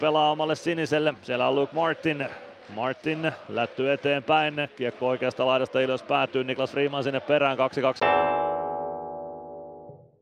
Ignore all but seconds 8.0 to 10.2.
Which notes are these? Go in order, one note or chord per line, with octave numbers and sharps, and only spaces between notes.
G#1 E2 E3 C4 A5